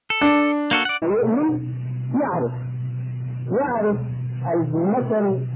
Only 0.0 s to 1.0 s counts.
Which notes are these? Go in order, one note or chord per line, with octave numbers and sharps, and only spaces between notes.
A4
D4
A#3 F#4 A4
D5 F#5